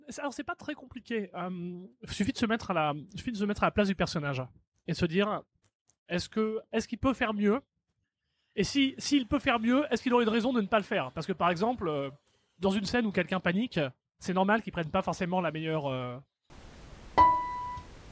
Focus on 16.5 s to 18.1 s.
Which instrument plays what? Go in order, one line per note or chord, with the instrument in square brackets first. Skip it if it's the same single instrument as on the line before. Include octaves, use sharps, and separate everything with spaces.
[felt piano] B5